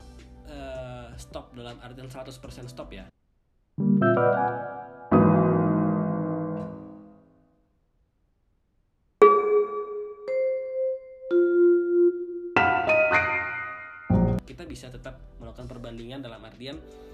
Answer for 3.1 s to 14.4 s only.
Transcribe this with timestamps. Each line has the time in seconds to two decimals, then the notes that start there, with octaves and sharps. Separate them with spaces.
3.78 D3 G3 A#3
4.01 A#2 C4 F4 E5 E6 G6
4.17 B4 D5 D#5 F#5 D6 F6
4.34 F#5 G#5
5.11 G#1 E3 F#3 A#3 B4 D#6
9.22 G#4
10.28 C5
11.31 F4
12.56 F5 F#5 B5 F6 B6 E7
12.87 D#5 D#7
13.11 D#6 F#6 A#6 C7 D7
14.10 A#1 F#3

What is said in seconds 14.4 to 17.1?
Kita bisa tetap melakukan perbandingan dalam artian